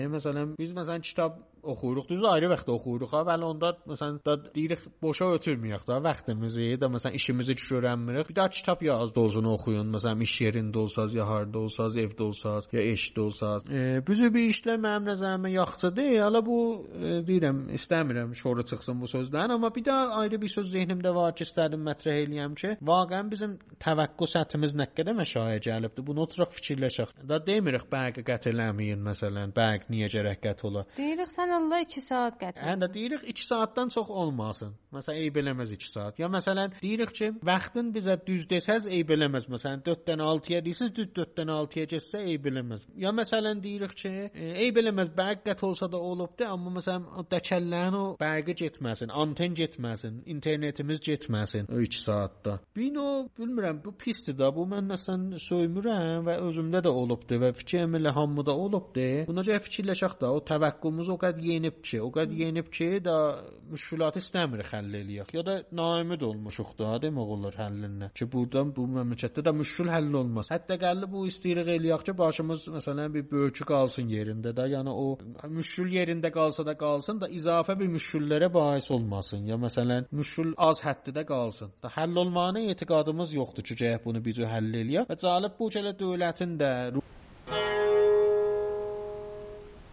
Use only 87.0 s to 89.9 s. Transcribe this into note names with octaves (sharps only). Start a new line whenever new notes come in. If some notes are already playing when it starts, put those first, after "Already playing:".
B2 G#3